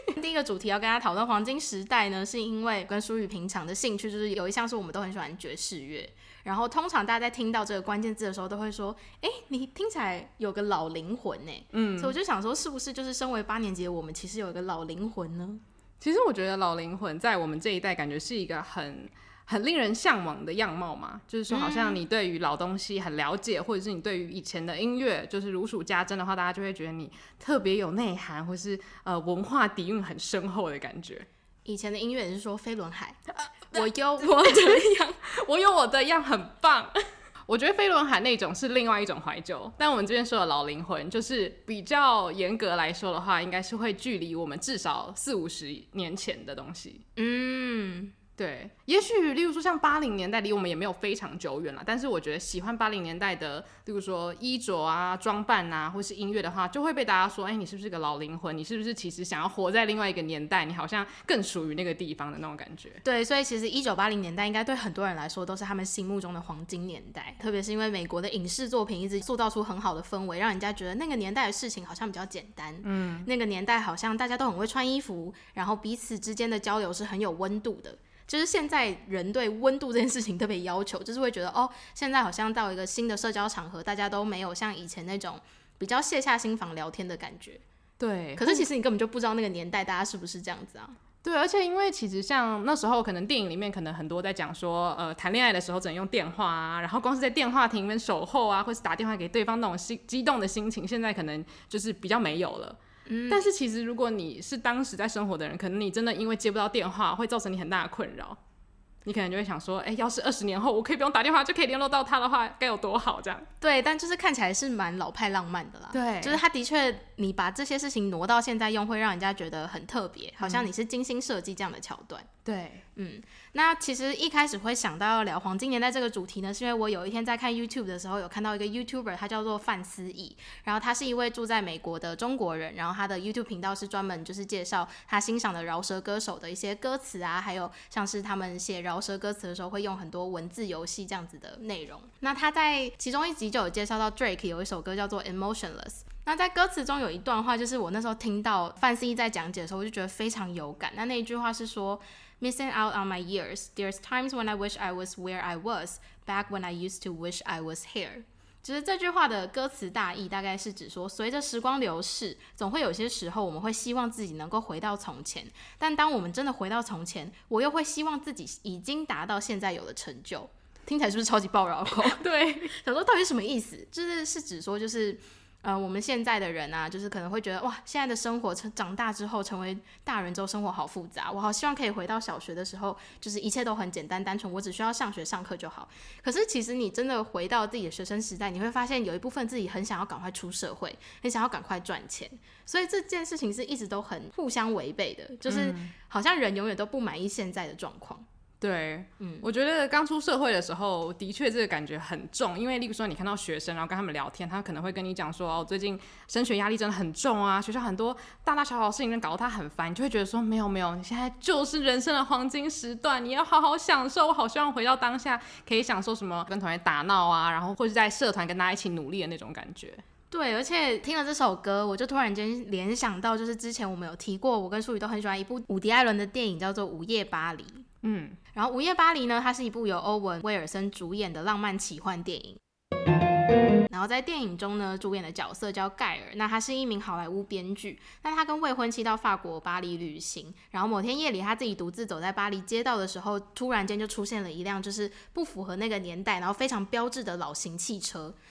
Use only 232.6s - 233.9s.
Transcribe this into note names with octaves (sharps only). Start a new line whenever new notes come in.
C#5
D#3 F4 A5
F4
B2 A#3 B3 A#4
G#3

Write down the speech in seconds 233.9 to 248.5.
然后在电影中呢，主演的角色叫盖尔，那他是一名好莱坞编剧。那他跟未婚妻到法国巴黎旅行，然后某天夜里他自己独自走在巴黎街道的时候，突然间就出现了一辆就是不符合那个年代，然后非常标志的老型汽车。